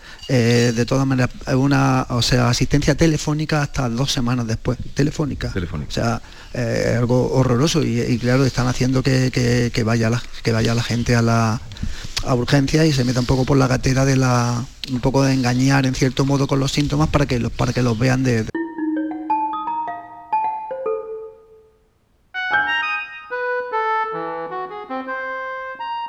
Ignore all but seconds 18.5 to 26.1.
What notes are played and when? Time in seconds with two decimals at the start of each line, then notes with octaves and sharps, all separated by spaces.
18.55 E4
18.78 D#4
18.97 C#5
19.11 F#5
19.30 A5
19.53 D#6
19.67 A#5
19.88 F5
20.33 A5
20.44 F#5
20.71 C5
20.86 A4
22.34 F#5
22.51 G#5 E6 G6
22.67 A#5
22.82 D#6
23.31 B4
23.72 A4
24.13 E3
24.51 F#4
24.70 G#4
24.89 C4
25.07 C5
25.80 A#5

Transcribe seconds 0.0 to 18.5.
eh, de todas maneras, una o sea, asistencia telefónica hasta dos semanas después, telefónica. O sea, eh, algo horroroso y, claro, están haciendo que, vaya la, que vaya la gente a la a urgencia y se meta un poco por la gatera de la un poco de engañar en cierto modo con los síntomas para que los para que los vean de,